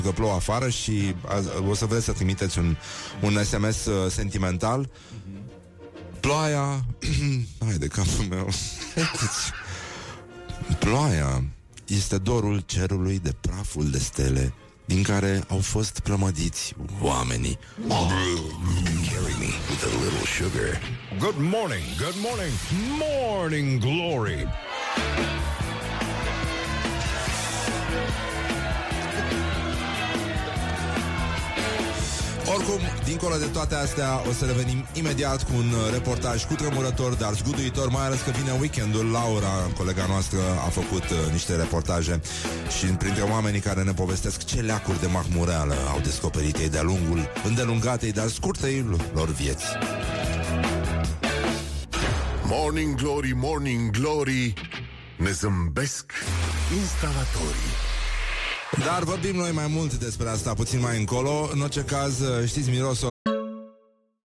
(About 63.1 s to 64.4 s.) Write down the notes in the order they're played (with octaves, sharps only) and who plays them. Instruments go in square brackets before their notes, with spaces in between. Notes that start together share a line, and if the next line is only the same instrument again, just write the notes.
[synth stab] A3 C#5